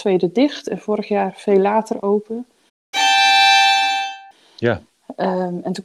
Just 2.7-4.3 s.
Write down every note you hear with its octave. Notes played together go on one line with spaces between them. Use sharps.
G5 A5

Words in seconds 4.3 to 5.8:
Ja. Ehm, en toen